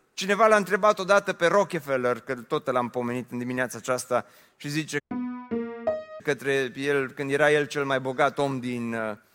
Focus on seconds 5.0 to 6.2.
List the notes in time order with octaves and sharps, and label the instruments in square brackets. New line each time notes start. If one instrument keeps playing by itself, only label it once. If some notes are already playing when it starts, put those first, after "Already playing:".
[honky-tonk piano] B3
A#3
D#5